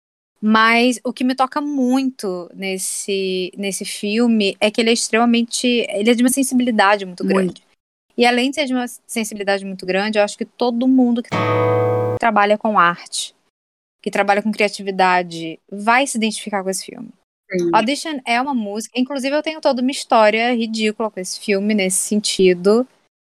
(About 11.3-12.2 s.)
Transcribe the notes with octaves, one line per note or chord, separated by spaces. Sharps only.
A2 F#3 B3 D#4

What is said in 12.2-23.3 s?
trabalha com arte, que trabalha com criatividade, vai se identificar com esse filme. Sim. Audition é uma música. Inclusive, eu tenho toda uma história ridícula com esse filme, nesse sentido.